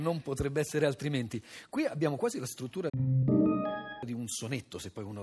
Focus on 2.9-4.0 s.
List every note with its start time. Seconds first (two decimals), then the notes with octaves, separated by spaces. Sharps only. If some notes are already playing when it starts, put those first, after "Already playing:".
2.93 C3
3.28 G3 A3 D4 D#4
3.46 D#5
3.65 G#5